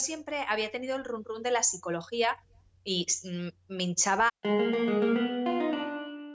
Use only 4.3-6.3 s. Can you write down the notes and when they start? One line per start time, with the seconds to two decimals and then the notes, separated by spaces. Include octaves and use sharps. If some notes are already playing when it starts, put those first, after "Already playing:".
4.45 G#3
4.59 A#3
4.73 A#3
4.88 G#3
5.02 A#3
5.16 B3
5.46 F4
5.60 D#4
5.73 D4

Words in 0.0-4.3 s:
siempre había tenido el run run de la psicología y mm, me hinchaba